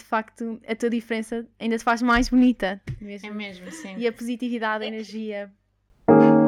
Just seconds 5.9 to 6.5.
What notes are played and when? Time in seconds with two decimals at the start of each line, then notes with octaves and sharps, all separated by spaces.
6.08 D#3 A#3 C#4 G#4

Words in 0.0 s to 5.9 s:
facto a tua diferença ainda te faz mais bonita. Mesmo. É mesmo, sim. E a positividade, a energia.